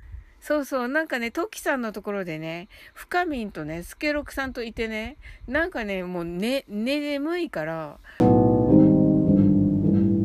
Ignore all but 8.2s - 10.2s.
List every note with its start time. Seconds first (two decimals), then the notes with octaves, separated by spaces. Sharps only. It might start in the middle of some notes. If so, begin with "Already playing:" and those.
Already playing: B1 A2 F#3 B3
8.67 G#1 G#2 D#3 G3 C4
9.25 G#1 G2 D3 F3
9.82 A1 G2 E3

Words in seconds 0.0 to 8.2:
そうそう。なんかね、トキさんのところでね、深みんとね、スケロクさんといてね、なんかね、もうね、眠いから、